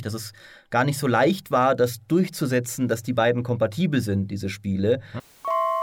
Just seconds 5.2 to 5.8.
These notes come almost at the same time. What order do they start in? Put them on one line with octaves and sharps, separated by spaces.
C#6 E5 C6